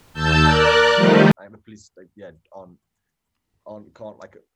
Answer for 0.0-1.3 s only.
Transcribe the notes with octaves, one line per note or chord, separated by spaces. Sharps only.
D#2 A5 E6 G6
A#4 D5 F#6
D#3 F3 G3 A3 D#4 G4